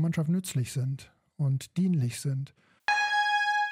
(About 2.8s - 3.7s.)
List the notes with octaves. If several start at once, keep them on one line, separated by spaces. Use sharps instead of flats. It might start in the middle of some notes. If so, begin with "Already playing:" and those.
G#5